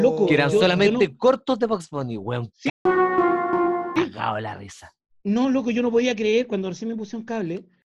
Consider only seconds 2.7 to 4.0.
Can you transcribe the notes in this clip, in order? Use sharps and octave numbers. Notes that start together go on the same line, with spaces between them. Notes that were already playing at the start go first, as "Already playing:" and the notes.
F#4
F4
F4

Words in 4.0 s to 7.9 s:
cagado la risa. No, loco, yo no podía creer cuando recién me puse un cable.